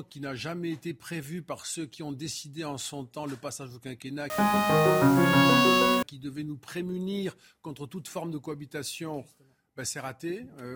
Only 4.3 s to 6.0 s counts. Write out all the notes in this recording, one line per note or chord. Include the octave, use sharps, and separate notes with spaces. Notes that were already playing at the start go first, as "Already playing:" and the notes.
Already playing: D#5
G#3
G#3
D#3
F#3
C#3
F3 C#5
C#3
B3
F#3
B3